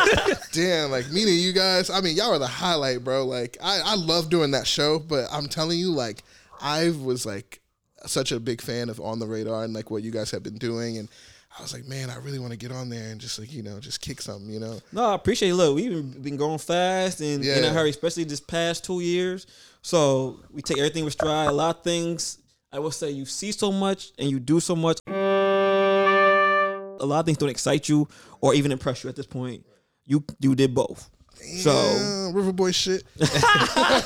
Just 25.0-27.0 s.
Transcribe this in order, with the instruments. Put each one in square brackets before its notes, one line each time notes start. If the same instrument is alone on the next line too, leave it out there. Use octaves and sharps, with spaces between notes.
[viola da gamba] G3
[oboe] D5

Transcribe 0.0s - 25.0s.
like, damn, like meeting you guys. I mean, y'all are the highlight, bro. Like, I I love doing that show, but I'm telling you, like, I was like such a big fan of On the Radar and like what you guys have been doing, and I was like, man, I really want to get on there and just like you know just kick something, you know. No, I appreciate it. Look, we've been, going fast and in Yeah. a hurry, especially this past two years. So we take everything with stride. A lot of things, I will say, you see so much and you do so much.